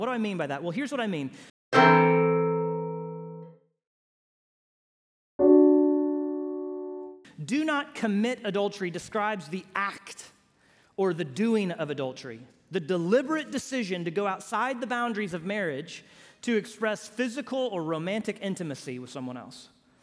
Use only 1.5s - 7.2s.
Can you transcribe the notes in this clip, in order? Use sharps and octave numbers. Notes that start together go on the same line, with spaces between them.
E3 C4 A4 A#4 C5
D4 F#4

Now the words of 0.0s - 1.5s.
What do I mean by that? Well, here's what I mean